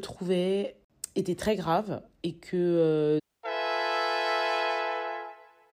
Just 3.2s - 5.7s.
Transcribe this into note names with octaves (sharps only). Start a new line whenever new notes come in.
F4 A4 B4 E5 G#5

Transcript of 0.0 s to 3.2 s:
trouvais, était très grave et que